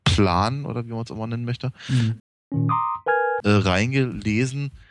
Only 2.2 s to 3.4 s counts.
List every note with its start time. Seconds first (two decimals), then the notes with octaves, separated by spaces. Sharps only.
2.52 A#2 D#3 C#4
2.69 A#5 C6 D6 D#6
3.06 A#4 B4 G#5 F6 G#6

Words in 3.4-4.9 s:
äh, reingelesen